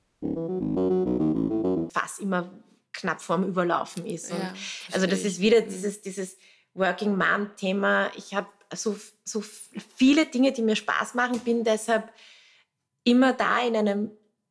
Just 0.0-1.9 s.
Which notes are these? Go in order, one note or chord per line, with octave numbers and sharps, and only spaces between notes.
D1
E3
F#3
G#1
F#2
F#3
B1
D#2
A1
A2
F#2
E2